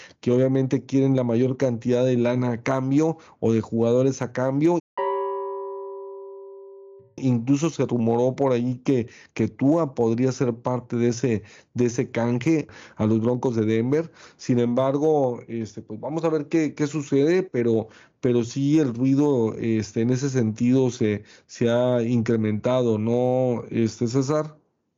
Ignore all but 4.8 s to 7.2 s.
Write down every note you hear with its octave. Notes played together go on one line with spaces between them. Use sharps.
G4 C#5 A#5 B5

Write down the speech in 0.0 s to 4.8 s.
que obviamente quieren la mayor cantidad de lana a cambio o de jugadores a cambio